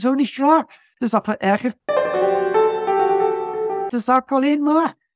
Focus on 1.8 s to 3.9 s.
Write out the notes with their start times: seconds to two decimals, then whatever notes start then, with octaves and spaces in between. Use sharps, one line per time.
1.89 D5
1.97 C5
2.05 D5
2.14 F#4
2.21 G4
2.54 A4
2.87 G4
2.99 F#4
3.09 G4
3.20 A4
3.54 A4
3.70 G4